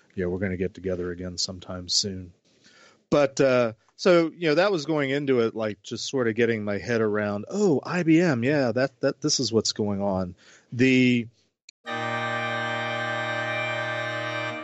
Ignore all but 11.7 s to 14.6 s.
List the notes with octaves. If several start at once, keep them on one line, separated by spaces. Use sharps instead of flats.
A#2 D#4 D5 G5 A#6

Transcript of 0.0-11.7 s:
you know, we're going to get together again sometime soon. But uh, so you know, that was going into it like just sort of getting my head around. Oh, IBM, yeah, that that this is what's going on. The